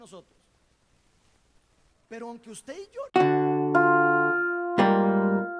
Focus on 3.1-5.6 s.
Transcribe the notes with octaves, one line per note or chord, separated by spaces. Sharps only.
D3 F#4
F4
G#2 G3 A#3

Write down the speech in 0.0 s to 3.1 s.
nosotros. Pero aunque usted y yo